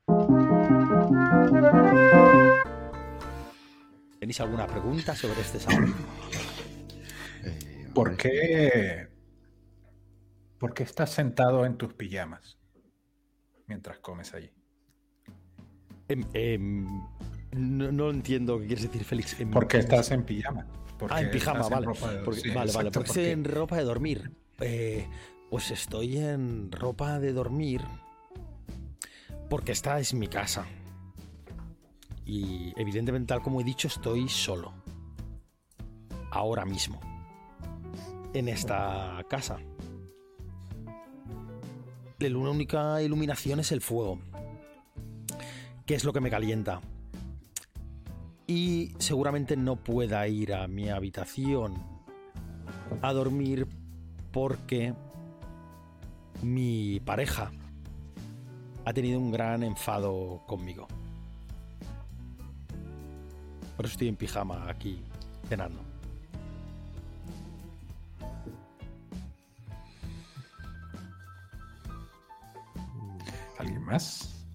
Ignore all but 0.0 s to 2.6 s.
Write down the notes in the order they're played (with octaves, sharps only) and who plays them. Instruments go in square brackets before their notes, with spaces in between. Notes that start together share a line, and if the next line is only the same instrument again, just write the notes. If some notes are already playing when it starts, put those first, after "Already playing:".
[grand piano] F3 G#3
[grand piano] C3 [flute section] D#4
[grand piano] F3 G#3
C3
F3 G#3
[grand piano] C3 [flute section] F4
[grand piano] F3 B3 D4
[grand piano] C3 [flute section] D#4
[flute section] D4
[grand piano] F3 B3 D4 [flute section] D#4
[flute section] G4
[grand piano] C3 [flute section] C5
[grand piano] F3 B3 D4
C3